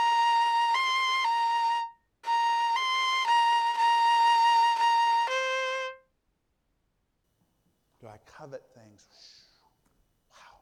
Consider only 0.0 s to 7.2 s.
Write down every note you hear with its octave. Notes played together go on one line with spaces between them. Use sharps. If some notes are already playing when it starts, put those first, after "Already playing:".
Already playing: A#5
C6
A#5
A#5
C6
A#5
A#5
A#5
C5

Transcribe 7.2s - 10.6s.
Do I covet things?